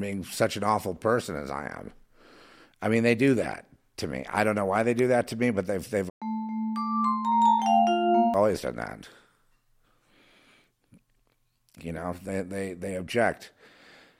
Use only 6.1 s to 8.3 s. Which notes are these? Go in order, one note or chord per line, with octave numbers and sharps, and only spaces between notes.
A3
A3
A3 D6
A3 C6
A#5
A3
A#5
A5
A3 G5
F5
F4 F5
A#3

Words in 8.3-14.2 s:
always done that. You know, they they they object.